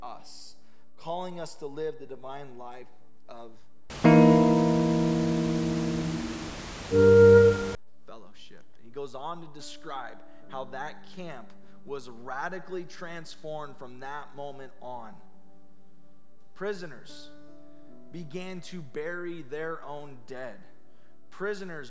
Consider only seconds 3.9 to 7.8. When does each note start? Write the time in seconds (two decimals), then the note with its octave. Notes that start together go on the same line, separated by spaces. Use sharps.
4.04 E3 A#3 D#4 E4
6.92 G2 A#4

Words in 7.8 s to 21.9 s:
fellowship. He goes on to describe how that camp was radically transformed from that moment on. Prisoners began to bury their own dead prisoners